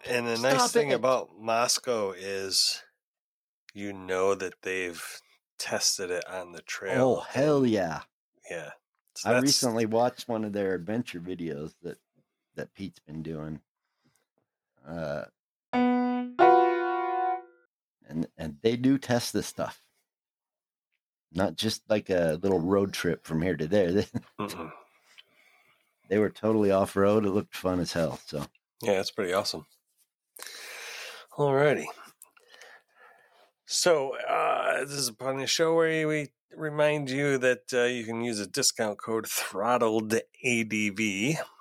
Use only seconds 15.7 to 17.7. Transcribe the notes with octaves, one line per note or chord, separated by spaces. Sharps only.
B3
F4 F#4 B4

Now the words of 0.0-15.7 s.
and the nice thing it. about Mosko is you know that they've tested it on the trail. Oh, hell yeah. Yeah. So I recently watched one of their adventure videos that that Pete's been doing. Uh